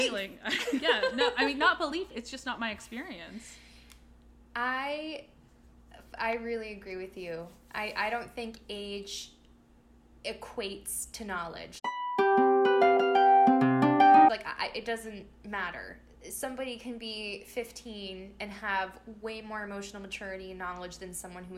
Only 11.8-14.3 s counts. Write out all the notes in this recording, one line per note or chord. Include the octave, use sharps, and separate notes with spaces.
B5
G4
C4
B4
F5
F5
G5
C4
C3
D4
G5
D#4